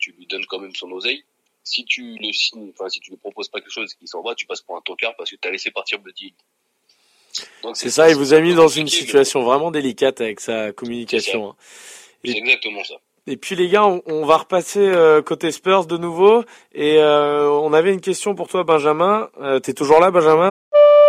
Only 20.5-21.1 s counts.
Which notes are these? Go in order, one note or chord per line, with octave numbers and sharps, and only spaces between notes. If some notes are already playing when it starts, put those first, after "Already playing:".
D5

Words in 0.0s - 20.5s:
tu lui donnes quand même son oseille. Si tu le signes, enfin, si tu lui proposes pas quelque chose qui s'en va, tu passes pour un tocard parce que t'as laissé partir Buddy. Donc C'est ça, il vous a mis dans une situation vraiment délicate avec sa communication. hein. C'est exactement ça. Et puis les gars, on, on va repasser euh, côté Spurs de nouveau. Et euh, on avait une question pour toi, Benjamin. Euh, T'es toujours là, Benjamin?